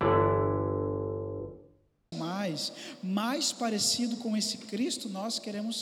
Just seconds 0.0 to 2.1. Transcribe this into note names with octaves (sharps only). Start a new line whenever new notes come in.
G1 D3 E3 E4 D5